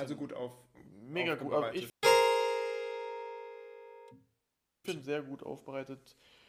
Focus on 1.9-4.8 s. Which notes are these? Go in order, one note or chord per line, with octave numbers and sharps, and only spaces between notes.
G#4 A#4 C5 A#5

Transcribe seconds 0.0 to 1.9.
Also gut auf. Mega gut, aber ich aufbereitet.